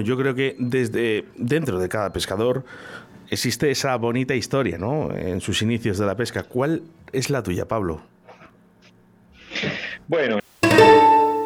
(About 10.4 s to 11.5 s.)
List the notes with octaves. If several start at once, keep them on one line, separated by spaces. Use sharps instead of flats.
E4
D#4
A4